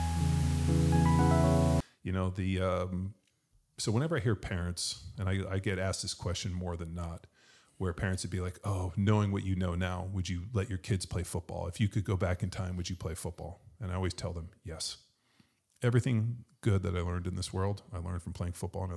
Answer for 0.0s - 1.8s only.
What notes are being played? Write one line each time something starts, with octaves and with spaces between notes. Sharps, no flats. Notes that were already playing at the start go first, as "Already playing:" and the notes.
Already playing: E2 G#5
C#3 E3
E2
C#3 E3
E2 G#5
B5
C#3 E3 F#5
E5
E2 C#5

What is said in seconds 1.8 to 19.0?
you know, the. Um, so whenever I hear parents, and I, I get asked this question more than not, where parents would be like, "Oh, knowing what you know now, would you let your kids play football? If you could go back in time, would you play football?" And I always tell them, "Yes." Everything good that I learned in this world, I learned from playing football, and I